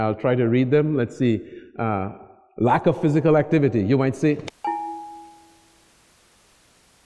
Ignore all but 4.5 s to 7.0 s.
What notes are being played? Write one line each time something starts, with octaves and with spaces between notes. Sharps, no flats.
E4 G#5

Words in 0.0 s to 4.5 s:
I'll try to read them. Let's see. Uh, lack of physical activity. You might say,